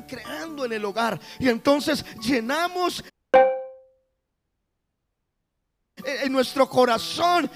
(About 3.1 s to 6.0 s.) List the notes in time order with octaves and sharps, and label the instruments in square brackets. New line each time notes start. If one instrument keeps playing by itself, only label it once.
[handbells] C5 G5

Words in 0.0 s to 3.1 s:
creando en el hogar. Y entonces llenamos